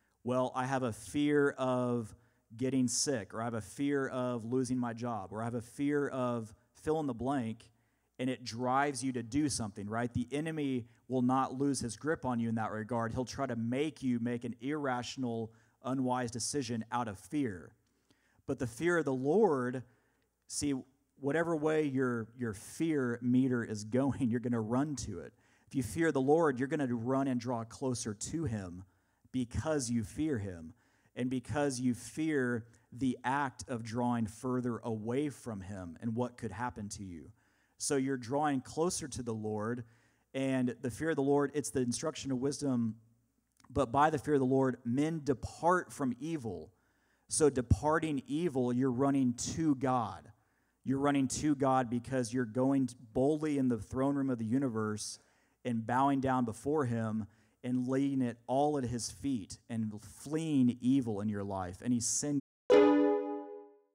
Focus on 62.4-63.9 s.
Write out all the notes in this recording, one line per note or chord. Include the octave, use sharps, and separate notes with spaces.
D4 G#4 B4